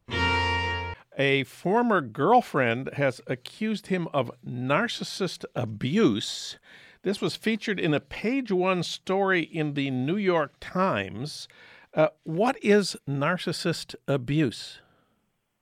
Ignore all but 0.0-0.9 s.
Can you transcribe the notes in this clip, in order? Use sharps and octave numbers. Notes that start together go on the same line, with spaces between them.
F2 A#4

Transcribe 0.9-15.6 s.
A former girlfriend has accused him of narcissist abuse. This was featured in a page one story in the New York Times. Uh, what is narcissist abuse?